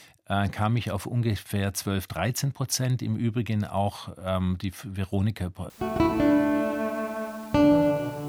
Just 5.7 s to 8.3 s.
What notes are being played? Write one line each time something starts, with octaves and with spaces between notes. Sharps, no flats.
A3 F#4
F#4
E4
A3
D4
D3 D4
E3
D3
B2
D3